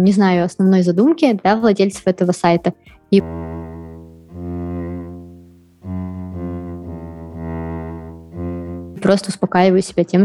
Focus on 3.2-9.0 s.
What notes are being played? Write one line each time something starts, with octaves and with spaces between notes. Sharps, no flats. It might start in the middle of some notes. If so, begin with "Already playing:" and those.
Already playing: E2
F2
F#2
F2
E2
E2
F2